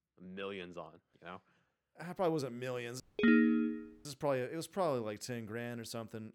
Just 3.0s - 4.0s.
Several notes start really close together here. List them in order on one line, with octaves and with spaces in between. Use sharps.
G#4 A#3 D#4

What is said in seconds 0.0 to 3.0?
millions on. You know? Ah, I probably wasn't millions.